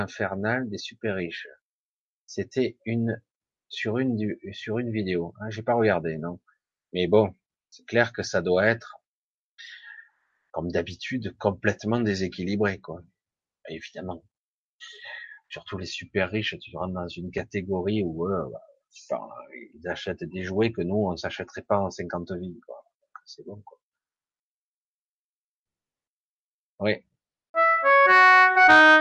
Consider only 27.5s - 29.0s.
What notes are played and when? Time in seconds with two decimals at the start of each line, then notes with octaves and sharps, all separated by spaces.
27.56 E5
27.84 C#5
28.08 F#4
28.56 F#5
28.69 D#4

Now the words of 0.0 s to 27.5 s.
infernale des super riches? C'était une sur une sur une vidéo. Hein, J'ai pas regardé, non. Mais bon, c'est clair que ça doit être comme d'habitude, complètement déséquilibré, quoi. Évidemment. Surtout les super riches, tu rentres dans une catégorie où eux, bah, ils achètent des jouets que nous, on s'achèterait pas en 50 vies, quoi. C'est bon, quoi. Oui.